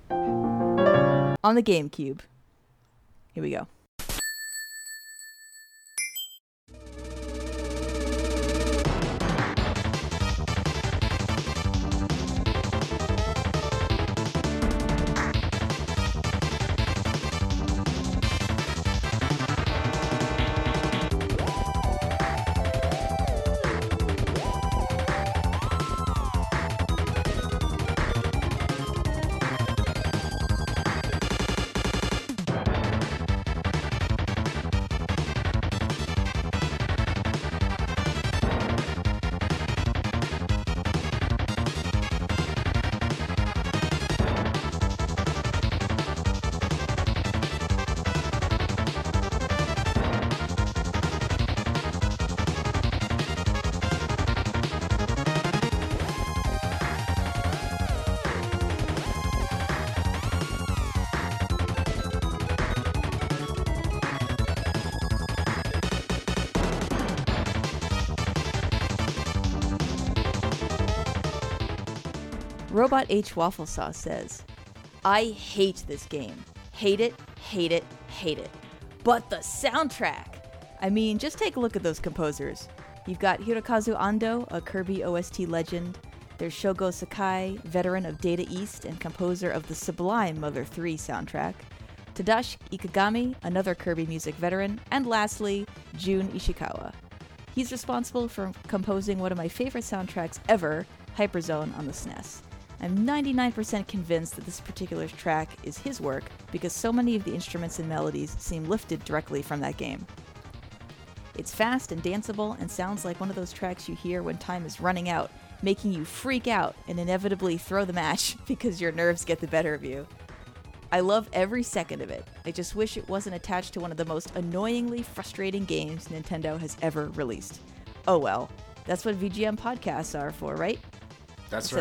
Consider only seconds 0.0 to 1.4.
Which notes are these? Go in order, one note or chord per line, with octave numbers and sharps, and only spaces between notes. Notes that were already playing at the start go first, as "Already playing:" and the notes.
F3 G5
A#2
A#2
F3
G3 C#5
D5
C#3 C#5
C#3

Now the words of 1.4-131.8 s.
On the GameCube. Here we go. Robot H Waffle Sauce says, I hate this game. Hate it, hate it, hate it. But the soundtrack! I mean, just take a look at those composers. You've got Hirokazu Ando, a Kirby OST legend. There's Shogo Sakai, veteran of Data East and composer of the sublime Mother 3 soundtrack. Tadashi Ikagami, another Kirby music veteran. And lastly, Jun Ishikawa. He's responsible for composing one of my favorite soundtracks ever, Hyperzone on the SNES. I'm 99% convinced that this particular track is his work because so many of the instruments and melodies seem lifted directly from that game. It's fast and danceable and sounds like one of those tracks you hear when time is running out, making you freak out and inevitably throw the match because your nerves get the better of you. I love every second of it. I just wish it wasn't attached to one of the most annoyingly frustrating games Nintendo has ever released. Oh well, that's what VGM podcasts are for, right? That's I right.